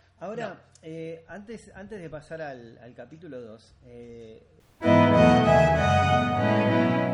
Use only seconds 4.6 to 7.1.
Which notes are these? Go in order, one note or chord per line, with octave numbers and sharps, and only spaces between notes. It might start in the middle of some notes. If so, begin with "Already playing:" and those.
G#2 E3 B3 E4 B4 D#5
E2 B2 F#3 A3 D#5 F#5
D#2 C#3 E3 E5 G#5
F#2 C#3 G#3 D#5 F#5
A2 F#3 B3
A2 G#3 C#4 E4 B4 D#5
B2 F#3 C#4 E4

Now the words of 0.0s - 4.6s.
Ahora, eh, antes, antes de pasar al, al capítulo 2, eh,